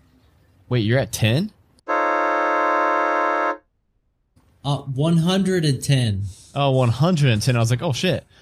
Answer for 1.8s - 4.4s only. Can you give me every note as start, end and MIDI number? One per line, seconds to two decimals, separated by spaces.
1.88 3.50 63
1.88 3.50 65
1.88 3.50 69
1.88 3.50 72
1.88 3.50 73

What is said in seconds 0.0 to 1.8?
Wait, you're at 10?